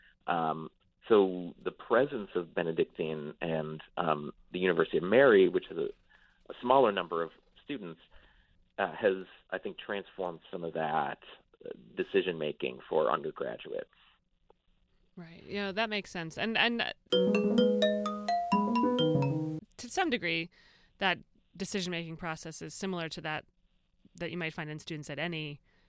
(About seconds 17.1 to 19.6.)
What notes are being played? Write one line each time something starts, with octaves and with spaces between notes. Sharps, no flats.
F#3 B4
G#3
G#4
G#3
A#3
G#3 B4
D#5
D#6
F5
G#3 B5
A#3
B5
B3
D#3 B4
C#3
A#5
D#3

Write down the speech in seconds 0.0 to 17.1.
Um, so the presence of Benedictine and um, the University of Mary, which has a, a smaller number of students, uh, has I think transformed some of that uh, decision making for undergraduates. Right. Yeah, that makes sense. And and uh,